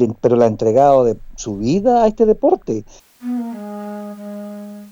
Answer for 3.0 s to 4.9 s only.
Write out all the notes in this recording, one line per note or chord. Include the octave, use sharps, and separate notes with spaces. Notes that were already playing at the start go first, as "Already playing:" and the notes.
B3
A#3
G#3
G#3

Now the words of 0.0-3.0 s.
pero le ha entregado de su vida a este deporte